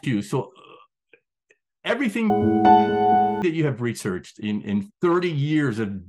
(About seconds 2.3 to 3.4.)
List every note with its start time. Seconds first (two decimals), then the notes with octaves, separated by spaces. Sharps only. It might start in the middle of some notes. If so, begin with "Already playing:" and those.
Already playing: A2 G#3 F#5
2.41 A2
2.65 G#3 F#5 A5
2.88 G#3
3.12 G#3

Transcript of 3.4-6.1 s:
that you have researched in in 30 years of